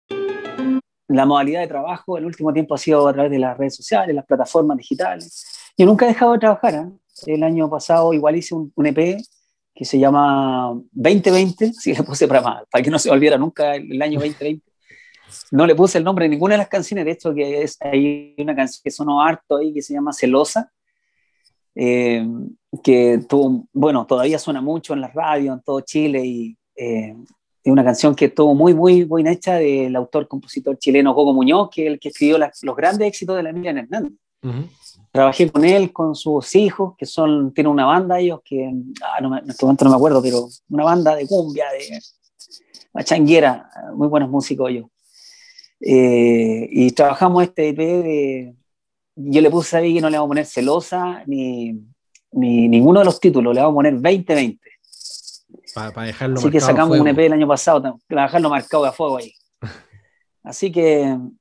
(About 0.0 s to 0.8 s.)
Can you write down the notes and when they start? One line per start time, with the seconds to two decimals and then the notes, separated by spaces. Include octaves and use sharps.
0.11 G4
0.28 G#4
0.45 E5
0.58 C4